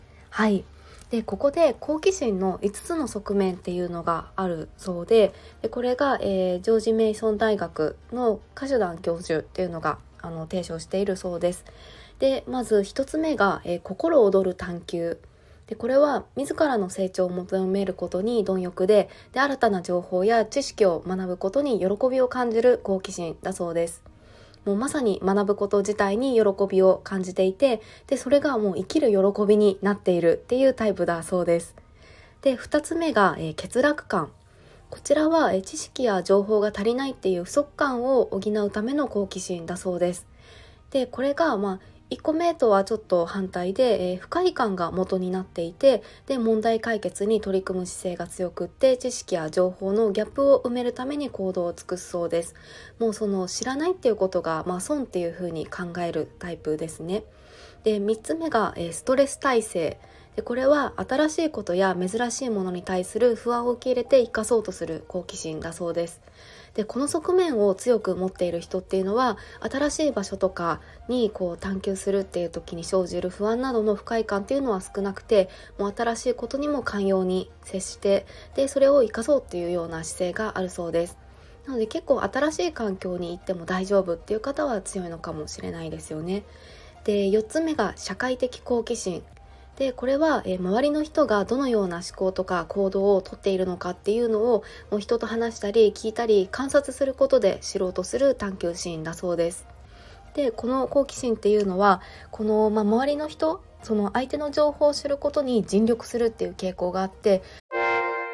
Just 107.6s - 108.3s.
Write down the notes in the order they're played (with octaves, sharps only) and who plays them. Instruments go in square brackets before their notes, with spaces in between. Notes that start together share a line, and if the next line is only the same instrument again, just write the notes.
[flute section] F4 A#4 D5 G5 [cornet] C5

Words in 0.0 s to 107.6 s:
はい。でここで好奇心の5つの側面っていうのがあるそうででこれが、えー、ジョージ・メイソン大学のカシュダン教授っていうのがあの提唱しているそうです。でまず1つ目が、えー、心躍る探求。でこれは自らの成長を求めることに貪欲でで新たな情報や知識を学ぶことに喜びを感じる好奇心だそうです。もうまさに学ぶこと自体に喜びを感じていてでそれがもう生きる喜びになっているっていうタイプだそうです。で2つ目が、えー、欠落感。こちらは、えー、知識や情報が足りないっていう不足感を補うための好奇心だそうです。でこれがまあ1個目とはちょっと反対で、えー、不快感が元になっていてで問題解決に取り組む姿勢が強くって知識や情報のギャップを埋めるために行動を尽くすそうです。もうその知らないっていうことが、まあ、損っていうふうに考えるタイプですね。で3つ目が、えー、ストレス耐性。でこれは新しいことや珍しいものに対する不安を受け入れて生かそうとする好奇心だそうです。でこの側面を強く持っている人っていうのは新しい場所とかにこう探求するっていう時に生じる不安などの不快感っていうのは少なくてもう新しいことにも寛容に接してでそれを生かそうっていうような姿勢があるそうです。なので結構新しい環境に行っても大丈夫っていう方は強いのかもしれないですよね。で4つ目が社会的好奇心。でこれは、え、周りの人がどのような思考とか行動をとっているのかっていうのをもう人と話したり聞いたり観察することで知ろうとする探求心だそうです。でこの好奇心っていうのはこの、まあ、周りの人その相手の情報を知ることに尽力するっていう傾向があって